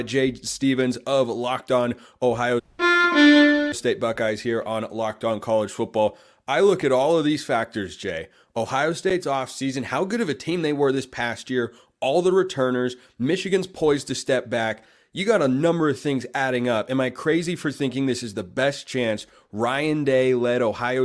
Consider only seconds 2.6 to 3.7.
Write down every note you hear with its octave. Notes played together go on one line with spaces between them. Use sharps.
F4
D4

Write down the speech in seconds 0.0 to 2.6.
Jay Stephens of Locked On Ohio